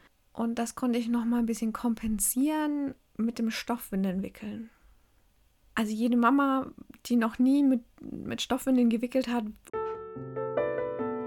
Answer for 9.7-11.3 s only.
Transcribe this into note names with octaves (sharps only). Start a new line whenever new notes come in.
F#3 A4
A4
C3
A4 C5
E4 B4 D5
B4
B3 A4